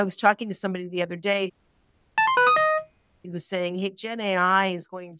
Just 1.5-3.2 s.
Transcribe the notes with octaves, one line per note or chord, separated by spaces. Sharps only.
A5
C6
B4
D#6
D#5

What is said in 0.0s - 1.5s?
was talking to somebody the other day